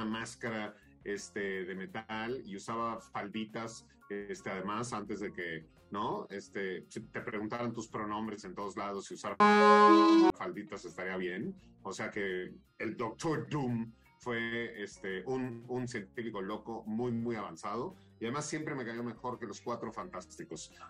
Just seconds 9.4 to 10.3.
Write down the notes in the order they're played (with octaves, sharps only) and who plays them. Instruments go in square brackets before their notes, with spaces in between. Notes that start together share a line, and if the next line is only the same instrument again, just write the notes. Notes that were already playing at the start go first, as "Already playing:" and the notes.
Already playing: [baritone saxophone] G#3
[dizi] C#5
E4
[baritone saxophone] F#3